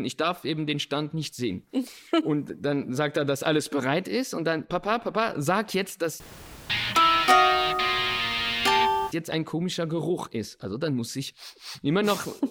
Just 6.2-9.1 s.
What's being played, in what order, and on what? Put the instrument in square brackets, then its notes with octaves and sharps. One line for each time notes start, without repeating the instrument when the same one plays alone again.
[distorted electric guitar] A#2 G#3
[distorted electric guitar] D#3 [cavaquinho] E4 [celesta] E6
[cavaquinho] F#4 D#5 F5 [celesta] D#6
[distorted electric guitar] A#3 F4
[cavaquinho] G4 A5